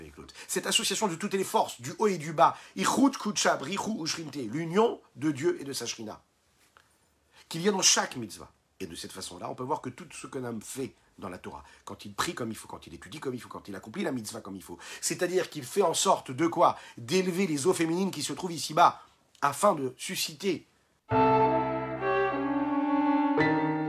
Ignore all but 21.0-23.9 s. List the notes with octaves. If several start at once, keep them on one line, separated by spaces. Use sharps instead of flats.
C2 A4 A5
E4
G4 C#5
C#4 D4
D#3 A6 B6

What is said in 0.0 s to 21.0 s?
avec l'autre. Cette association de toutes les forces, du haut et du bas, l'union de Dieu et de sa shrina, qu'il y a dans chaque mitzvah. Et de cette façon-là, on peut voir que tout ce qu'un homme fait dans la Torah, quand il prie comme il faut, quand il étudie comme il faut, quand il accomplit la mitzvah comme il faut, c'est-à-dire qu'il fait en sorte de quoi? D'élever les eaux féminines qui se trouvent ici-bas, afin de susciter